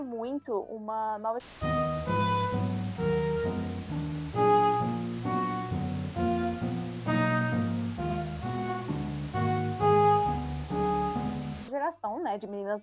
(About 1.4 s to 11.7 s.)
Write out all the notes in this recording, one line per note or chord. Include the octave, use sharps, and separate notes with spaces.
D#2 D#3 G#3 B3 D#5
G#2 F3 G#3 B4
G#2 F#3 B3
D#2 D#3 F#3 A#4
F#2 F3 G#3 B3
D#2 D#3 A#3 D4
A#2 F#3 D4 G#4
A#2 F3 A#3
A#2 F#3 B3 D4 F#4
F#2 D3 F#3 B3
F2 F3 A#3 F4
A#2 F3 B3
B2 F#3 A#3 D#4
G#2 F3 A#3
D#2 D#3 G#3 F4
A#2 G#3 B3 F#4
D2 D3 G#3 D4
G#2 D#3 A#3 F#4
G#2 D#3 G#3 G#4
D2 D3 F3 B3
D2 D3 F#3 D4 G#4
D#2 D3 G#3 B3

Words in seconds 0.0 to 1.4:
muito uma nova